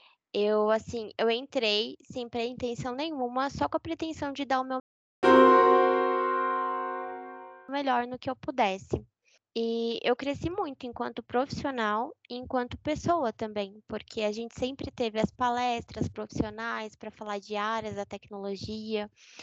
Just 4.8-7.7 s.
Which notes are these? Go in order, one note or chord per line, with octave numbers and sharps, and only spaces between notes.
C4 F#4 A#4 C5